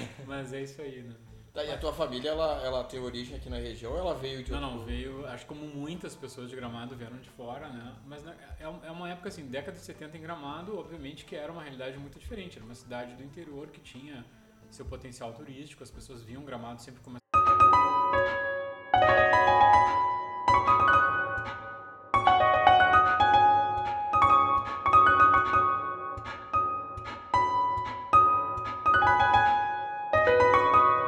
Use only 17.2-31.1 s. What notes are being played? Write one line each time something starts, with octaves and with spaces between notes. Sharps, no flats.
D#6
D#6
D#6
B5
C#5
F#5
D#5
C#5
D#5
B5
G#5
G#5
B5
B5
C#6
D#6
D#6
F#6
D#6
C#6
F#5
D#5
D#5
F#5
F#6
D#6
G#5
G#5
D#6
C#6
D#6
C#6
D#6
F#6
D#6
C#6
D#6
D#6
B5
D#6
D#6
F#6
G#5
B5
G#5
G#5
D#5
B4
B5
C#6
D#6